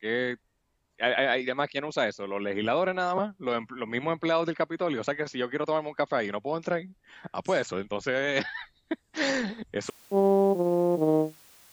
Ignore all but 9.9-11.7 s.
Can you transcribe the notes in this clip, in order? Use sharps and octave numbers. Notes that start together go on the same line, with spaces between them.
G3
F3
D#3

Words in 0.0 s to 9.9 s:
que hay, además, ¿quién usa eso? ¿Los legisladores nada más? ¿Los, ¿Los, mismos empleados del Capitolio? O sea que si yo quiero tomarme un café ahí no puedo entrar ahí. Ah, pues eso, entonces es